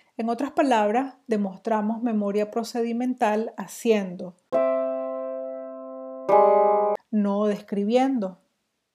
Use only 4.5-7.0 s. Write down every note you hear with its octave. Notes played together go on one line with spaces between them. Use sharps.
C4 E5 D6
G3 G#3